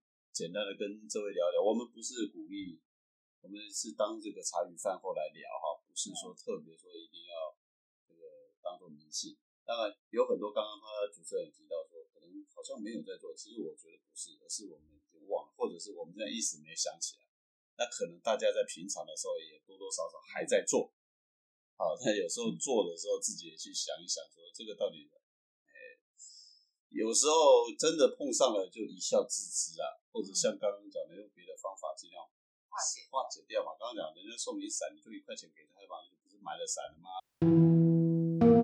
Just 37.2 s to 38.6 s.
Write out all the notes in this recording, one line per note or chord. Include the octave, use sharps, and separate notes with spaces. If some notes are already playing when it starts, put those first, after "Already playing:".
E3
A#3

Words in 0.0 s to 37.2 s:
简单的跟这位聊聊，我们不是鼓励，我们是当这个茶余饭后来聊哈，不是说特别说一定要这个当做迷信。当然有很多刚刚他主持人提到说，可能好像没有在做，其实我觉得不是，而是我们已经忘了，或者是我们现在一时没想起来。那可能大家在平常的时候也多多少少还在做，好，但有时候做的时候自己也去想一想，说这个到底，哎，有时候真的碰上了就一笑置之啊，或者像刚刚讲的用别的方法尽量化解，化解掉嘛。刚刚讲人家送你伞，你就一块钱给他嘛，你就不是买了伞了吗？